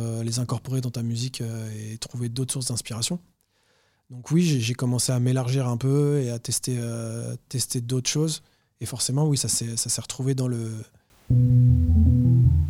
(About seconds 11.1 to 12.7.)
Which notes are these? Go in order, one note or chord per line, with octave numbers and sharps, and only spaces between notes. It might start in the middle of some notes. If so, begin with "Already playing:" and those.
B2 B3
B2
E2
E2
A3
B2 B3
B2 E3
E2 D3